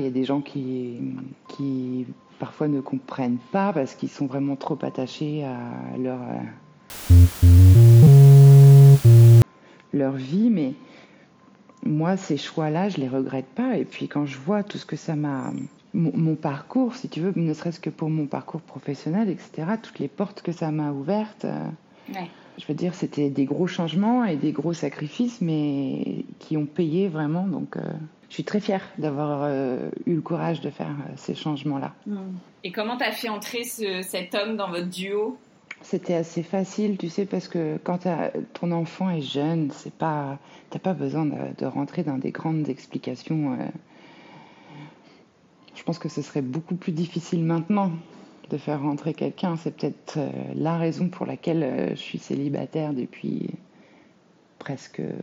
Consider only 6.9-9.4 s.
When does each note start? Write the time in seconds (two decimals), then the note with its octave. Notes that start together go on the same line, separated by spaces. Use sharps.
7.10 F2
7.42 F2
7.58 F#2
7.75 A#2
8.02 D#3
8.06 C#3
9.04 A#2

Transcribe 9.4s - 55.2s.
leur vie. Mais moi, ces choix-là, je les regrette pas. Et puis quand je vois tout ce que ça m'a... Mon, parcours, si tu veux, ne serait-ce que pour mon parcours professionnel, etc., toutes les portes que ça m'a ouvertes. Euh, je veux dire, c'était des gros changements et des gros sacrifices, mais qui ont payé vraiment. Donc, euh, je suis très fière d'avoir euh, eu le courage de faire euh, ces changements-là. Hmm. Et comment t'as fait entrer cet homme dans votre duo? C'était assez facile, tu sais, parce que quand ton enfant est jeune, c'est pas, t'as pas besoin de, rentrer dans des grandes explications. Euh. Je pense que ce serait beaucoup plus difficile maintenant de faire rentrer quelqu'un. C'est peut-être la raison pour laquelle je suis célibataire depuis presque